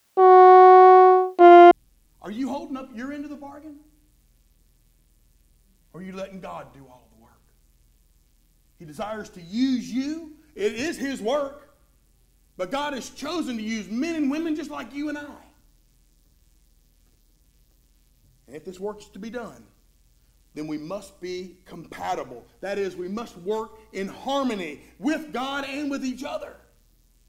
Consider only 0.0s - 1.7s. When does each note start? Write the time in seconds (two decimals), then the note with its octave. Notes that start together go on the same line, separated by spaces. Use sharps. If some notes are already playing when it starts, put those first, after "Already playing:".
0.19 F#4
1.39 F4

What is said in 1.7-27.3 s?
are you holding up your end of the bargain? Or are you letting God do all the work? He desires to use you. It is His work. But God has chosen to use men and women just like you and I. And if this work is to be done, then we must be compatible. That is, we must work in harmony with God and with each other.